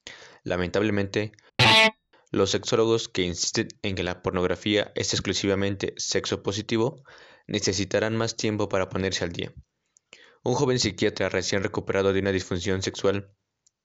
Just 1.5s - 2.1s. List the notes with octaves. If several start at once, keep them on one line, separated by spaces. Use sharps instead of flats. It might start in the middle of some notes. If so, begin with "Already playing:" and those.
B2
A2
A3